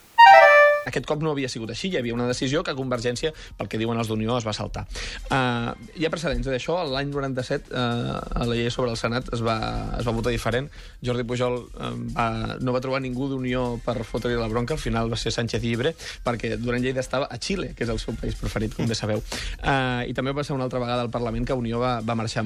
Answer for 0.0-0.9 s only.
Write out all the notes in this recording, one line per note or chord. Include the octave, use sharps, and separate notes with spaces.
A#5
G5
E5
D5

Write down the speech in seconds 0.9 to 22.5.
Aquest cop no havia sigut així, hi havia una decisió que Convergència, pel que diuen els d'Unió, es va saltar. Uh, hi ha precedents d'això. L'any 97, uh, a la llei sobre el Senat es va, es va votar diferent. Jordi Pujol uh, va, no va trobar ningú d'Unió per fotre la bronca, al final va ser Sánchez Llibre, perquè durant Lleida estava a Xile, que és el seu país preferit, com bé sabeu. Uh, I també va passar una altra vegada al Parlament que Unió va, va marxar